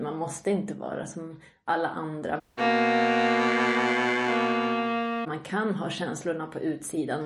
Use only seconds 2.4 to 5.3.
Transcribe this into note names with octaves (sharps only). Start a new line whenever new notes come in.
B2 A#3
A#3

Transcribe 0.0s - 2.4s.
Man måste inte vara som alla andra.